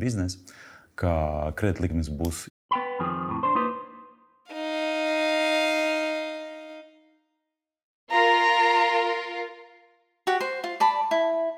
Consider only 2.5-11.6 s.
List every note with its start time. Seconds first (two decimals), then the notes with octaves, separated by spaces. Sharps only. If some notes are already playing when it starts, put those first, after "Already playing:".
2.71 B3 G5 B5
3.00 F2 D#3 F3 G#4
3.29 F2 A2
3.43 D4 C5
3.55 A#3 D#4 F4 B4 C5
4.52 D#4 F5
8.11 F4 A#4 A#5
10.27 F#4 G4 F#5
10.41 C5
10.64 F4
10.80 D5 A5 B5
11.11 E4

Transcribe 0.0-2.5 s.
biznesa, ka kredītlikmes būs